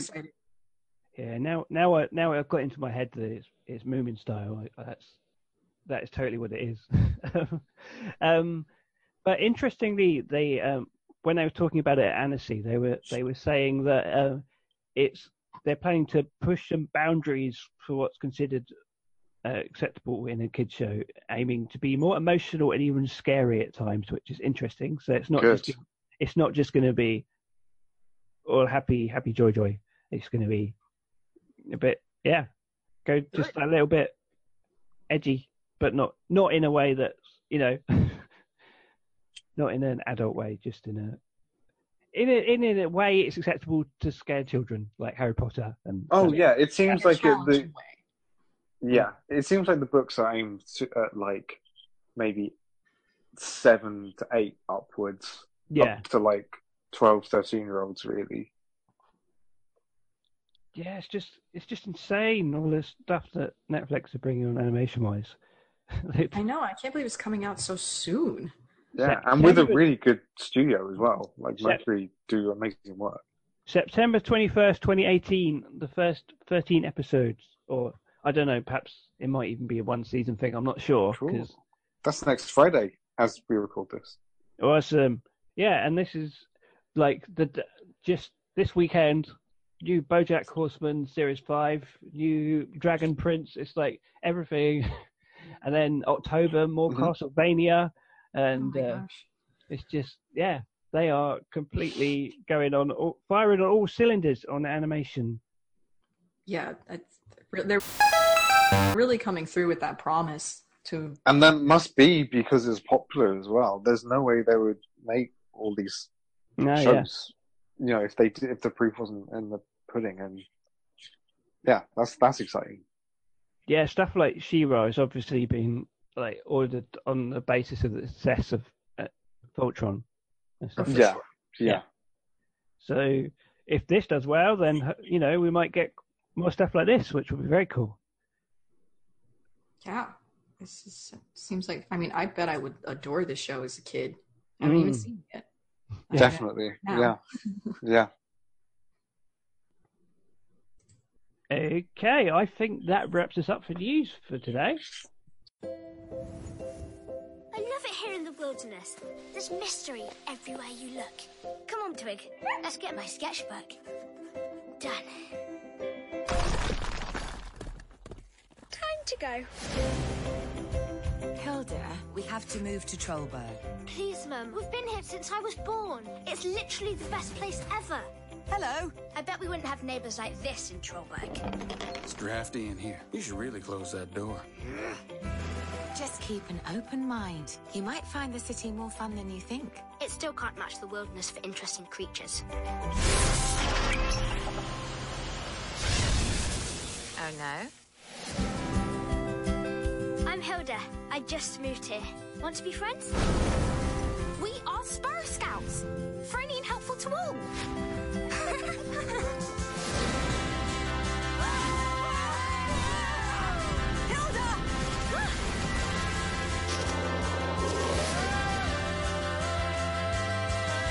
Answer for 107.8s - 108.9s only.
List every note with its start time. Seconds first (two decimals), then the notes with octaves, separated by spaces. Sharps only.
108.00 G#5
108.13 E5
108.37 E6
108.50 G5
108.72 G2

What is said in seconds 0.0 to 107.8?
excited. Yeah, now now I now I've got into my head that it's it's Moomin style. That's that is totally what it is. um, but interestingly, they um, when they were talking about it at Annecy, they were they were saying that uh, it's they're planning to push some boundaries for what's considered uh, acceptable in a kids show, aiming to be more emotional and even scary at times, which is interesting. So it's not Good. just it's not just going to be all happy happy joy joy. It's going to be a bit yeah, go just a little bit edgy, but not not in a way that's you know not in an adult way, just in a in a, in a way it's acceptable to scare children like Harry Potter and. Oh yeah, it seems like it, the. Yeah, it seems like the books are aimed to, at like maybe seven to eight upwards. Yeah. Up to like 12, 13 year olds, really. Yeah, it's just it's just insane all this stuff that Netflix are bringing on animation wise. I know. I can't believe it's coming out so soon. Yeah, and with a really good studio as well. Like Mercury do amazing work. September 21st, 2018, the first 13 episodes, or I don't know, perhaps it might even be a one season thing. I'm not sure. Cool. That's next Friday as we record this. Awesome. Yeah, and this is like the just this weekend. New BoJack Horseman series five, new Dragon Prince. It's like everything, and then October more mm-hmm. Castlevania and oh uh, it's just yeah, they are completely going on, all, firing on all cylinders on animation. Yeah, they're